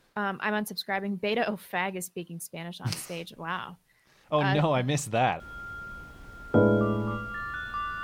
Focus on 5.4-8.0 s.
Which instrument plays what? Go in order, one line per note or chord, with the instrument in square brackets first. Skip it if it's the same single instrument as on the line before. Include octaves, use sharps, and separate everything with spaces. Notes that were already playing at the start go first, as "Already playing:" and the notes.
Already playing: [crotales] F6
[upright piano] A2 G#3 D4 G#4 B4 [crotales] F6
[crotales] D6
D6
A6
F#6
D6